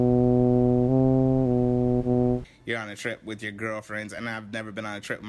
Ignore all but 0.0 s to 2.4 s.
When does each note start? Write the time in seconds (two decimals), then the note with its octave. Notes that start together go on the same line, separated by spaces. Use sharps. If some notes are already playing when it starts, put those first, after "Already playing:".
Already playing: B2
0.88 C3
1.46 B2
2.04 B2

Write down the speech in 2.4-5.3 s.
you're on a trip with your girlfriends, and I've never been on a trip with